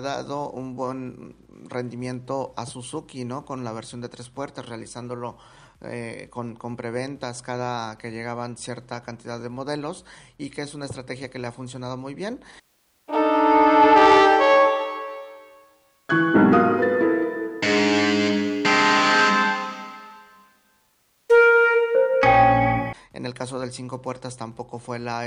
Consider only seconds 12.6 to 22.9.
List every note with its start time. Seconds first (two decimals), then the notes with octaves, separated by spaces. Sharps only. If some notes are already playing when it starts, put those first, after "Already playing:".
13.10 D4 D#4 A4
13.95 G4
14.40 C#5
16.09 E3 C#6 F#6 G#6
16.33 B1 G#2 C3 G3
16.52 F4 F#4 A#4 F5 D#6
16.79 B4 A6
17.01 E4 A4 A#4
17.63 G#2 D4 G#4
18.65 G#3 C4 G4 C5 A5
21.30 A#4
21.95 C5
22.23 A#1 C#4 G5 D#6